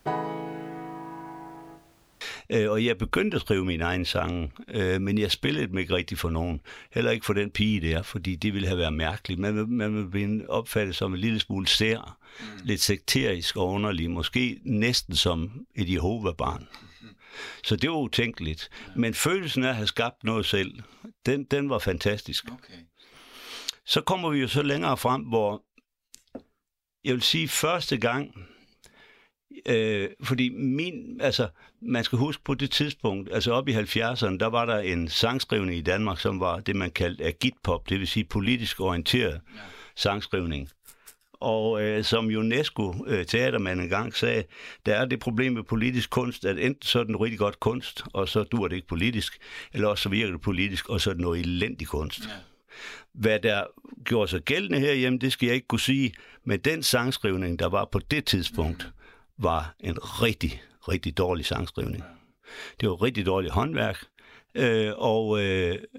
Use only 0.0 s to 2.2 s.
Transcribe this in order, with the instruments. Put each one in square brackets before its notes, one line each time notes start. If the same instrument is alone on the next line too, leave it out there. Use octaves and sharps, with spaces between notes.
[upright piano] C#3 E3 A3 D#5 F#5 B5